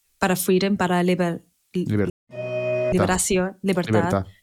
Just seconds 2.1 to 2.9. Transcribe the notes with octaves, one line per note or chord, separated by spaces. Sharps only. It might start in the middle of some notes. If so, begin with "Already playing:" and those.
B2 F#3 D#5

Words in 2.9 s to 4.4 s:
liberación, libertad. Libertad.